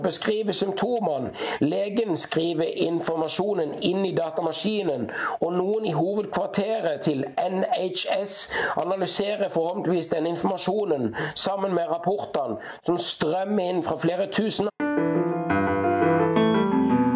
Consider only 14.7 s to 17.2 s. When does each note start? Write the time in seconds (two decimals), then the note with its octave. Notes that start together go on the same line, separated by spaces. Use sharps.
14.80 D4
14.97 E3
15.15 F3
15.31 F4
15.50 G2
15.67 G2
15.84 F4
16.02 E3
16.20 A4
16.36 A3
16.54 G3
16.71 F2
16.90 B2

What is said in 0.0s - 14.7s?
og beskriver symptomene. Legen skriver informasjonen inn i datamaskinen, og noen i hovedkvarteret til NHS analyserer forhåpentligvis den informasjonen sammen med rapportene som strømmer inn fra flere tusen